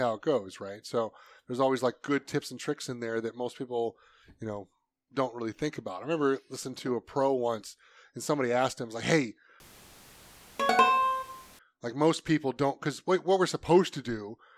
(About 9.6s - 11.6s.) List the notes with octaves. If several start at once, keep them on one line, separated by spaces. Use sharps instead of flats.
C#5
F#5
C5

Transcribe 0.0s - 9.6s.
how it goes, right? So there's always like good tips and tricks in there that most people, you know, don't really think about. I remember listening to a pro once, and somebody asked him, like, hey,